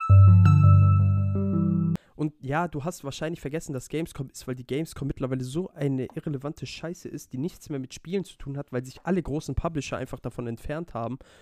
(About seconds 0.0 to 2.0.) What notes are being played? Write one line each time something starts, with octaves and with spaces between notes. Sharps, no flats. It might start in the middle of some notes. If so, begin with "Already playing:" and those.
Already playing: E6
G2
F3
D3 E6
G2
G2
G2
G2
G3
E3